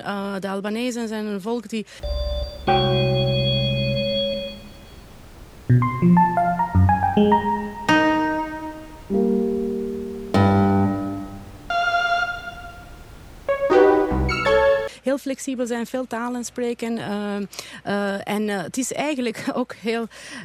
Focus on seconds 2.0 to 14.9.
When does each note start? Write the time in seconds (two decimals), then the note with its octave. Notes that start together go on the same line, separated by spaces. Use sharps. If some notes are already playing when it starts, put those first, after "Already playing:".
2.03 F#1 C2 D5
2.67 C2 G#3 F#4 C#5 G5
5.70 B2
5.82 C6
6.02 F3
6.17 A5
6.37 F5
6.59 A#5
6.75 F#2
6.89 G#5
7.03 G5
7.17 G#3
7.32 A#5
7.89 D#4
9.10 G3 A#3
10.34 G2
11.70 F5
13.49 C#5
13.70 D#4 F#4 G4 B4
14.11 C2
14.29 E6 F6 C#7
14.45 A4 C#5 G#6 A6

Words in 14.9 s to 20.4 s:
heel flexibel zijn, veel talen talen spreken. en het is eigenlijk ook heel